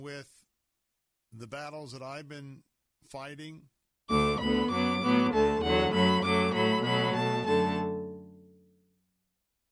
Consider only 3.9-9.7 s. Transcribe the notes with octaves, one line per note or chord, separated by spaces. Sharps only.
D2 D3 A3 D6
D2 D3 B3 B5
F#2 F#3 B3 D6
A2 F#3 B3
D2 D3 A3 A5
E2 D3 F#3 F#5
F#2 F#3 A3 B5
F#2 F#3 A3 D6
A2 F#3 A3 B5
B2 F#3 A3 B5
B2 A3 A5
F#2 D3 A3 A5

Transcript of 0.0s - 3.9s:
with the battles that I've been fighting,